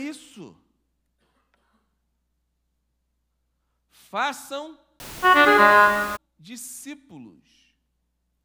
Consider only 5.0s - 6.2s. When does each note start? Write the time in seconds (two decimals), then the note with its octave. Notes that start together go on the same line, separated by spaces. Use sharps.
5.24 F#4
5.35 D4
5.47 G#4
5.58 G#3